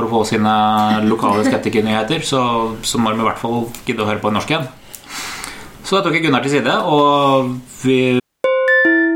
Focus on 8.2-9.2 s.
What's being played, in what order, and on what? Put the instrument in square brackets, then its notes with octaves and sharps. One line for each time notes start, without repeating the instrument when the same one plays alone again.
[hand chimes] C5
A6
E4